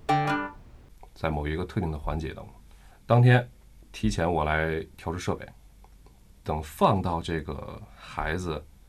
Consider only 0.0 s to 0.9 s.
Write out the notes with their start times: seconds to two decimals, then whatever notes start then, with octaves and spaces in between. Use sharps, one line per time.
0.09 D3 G5
0.27 G3 D4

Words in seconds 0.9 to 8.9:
在某一个特定的环节当中。当天提前我来调试设备，等放到这个孩子